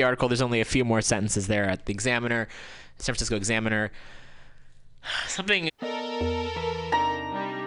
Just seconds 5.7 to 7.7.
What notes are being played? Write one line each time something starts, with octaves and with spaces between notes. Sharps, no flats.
B3 A4 A#4 D5 D#5
E2
E3 B4
C3 D4 D#4 A#5
G3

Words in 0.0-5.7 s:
article. There's only a few more sentences there at the Examiner, San Francisco Examiner. Something,